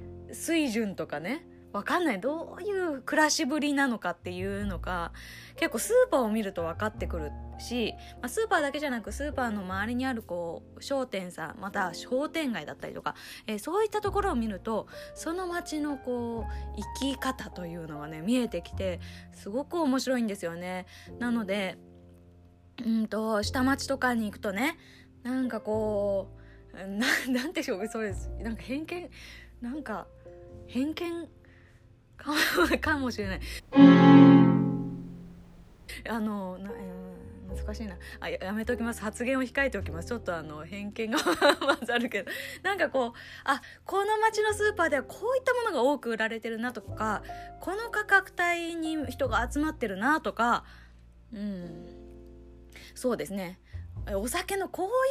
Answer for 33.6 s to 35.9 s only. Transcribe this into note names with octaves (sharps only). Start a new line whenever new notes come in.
C3 F3 A3 C#4